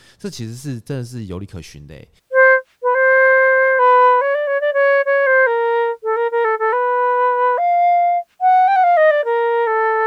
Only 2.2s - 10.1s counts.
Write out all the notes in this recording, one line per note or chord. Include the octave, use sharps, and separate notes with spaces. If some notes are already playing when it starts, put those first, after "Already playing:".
C5
B4
C5
B4
C#5
D5
C#5
D5
C#5
C#5
C5
A#4
A4
A#4
A#4
A4
A4
B4
F5
F#5
G5
F#5
F5
D#5
D5
A#4
A4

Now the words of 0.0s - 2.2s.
这其实是真的是有理可循的。